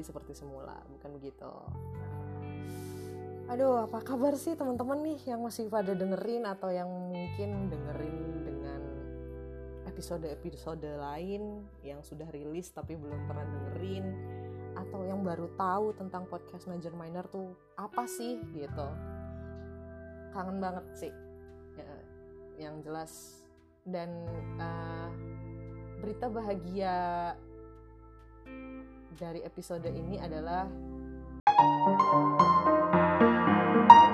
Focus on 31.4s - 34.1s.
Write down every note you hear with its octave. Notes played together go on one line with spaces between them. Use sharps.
G#5
D3 A#5
G3
C6
D3
F2 C6
D#4
F2
A#3
G#2
A#3
A#5